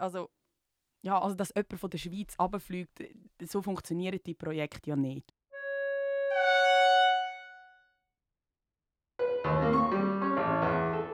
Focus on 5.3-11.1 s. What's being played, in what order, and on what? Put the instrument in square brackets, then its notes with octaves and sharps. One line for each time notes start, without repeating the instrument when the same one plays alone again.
[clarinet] C#5
[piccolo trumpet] F#5
[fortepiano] B4
D#2
A#3
C#6
G3
C#4
A1
E2
A4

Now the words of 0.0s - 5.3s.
Also ja, also dass jemand von der Schweiz runterfliegt, so funktionieren die Projekte ja nicht.